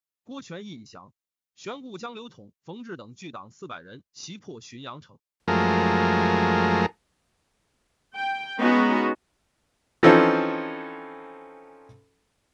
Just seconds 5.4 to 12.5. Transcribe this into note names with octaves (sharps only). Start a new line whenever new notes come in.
F#2 F3 G#3 A3 A#4
G5
G#3 B3 C#4 D#4 F#4
E3 F3 C4 C#4 D#4 A4